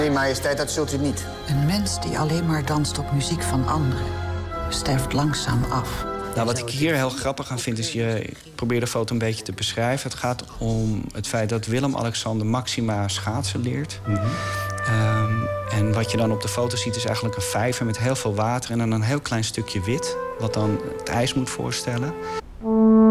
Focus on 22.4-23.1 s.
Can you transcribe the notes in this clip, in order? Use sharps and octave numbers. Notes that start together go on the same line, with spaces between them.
A3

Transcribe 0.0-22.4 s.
Nee, majesteit, dat zult u niet. Een mens die alleen maar danst op muziek van anderen, sterft langzaam af. Nou, wat ik hier heel grappig aan vind, is je ik probeer de foto een beetje te beschrijven. Het gaat om het feit dat Willem-Alexander Maxima schaatsen leert. Ehm, en wat je dan op de foto ziet is eigenlijk een vijver met heel veel water en dan een heel klein stukje wit, wat dan het ijs moet voorstellen.